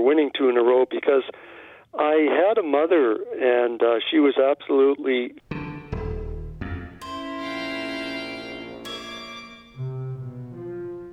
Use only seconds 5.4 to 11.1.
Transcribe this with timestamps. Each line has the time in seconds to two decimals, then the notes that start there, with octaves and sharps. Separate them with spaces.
5.51 D3
5.92 D#1
6.61 F2
7.01 C#4 E4 A#4 C5
7.39 A#1 F5 G5
8.85 A#3 C#5 E5 D6
9.74 C3
10.16 B2
10.54 F3